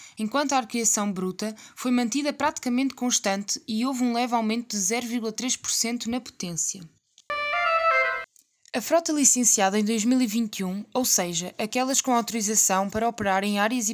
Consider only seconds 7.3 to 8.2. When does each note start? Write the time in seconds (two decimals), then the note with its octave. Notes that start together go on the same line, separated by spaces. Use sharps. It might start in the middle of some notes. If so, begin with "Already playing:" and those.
Already playing: D5
7.53 F5
7.65 E5
7.78 E5
7.91 C5
8.04 B4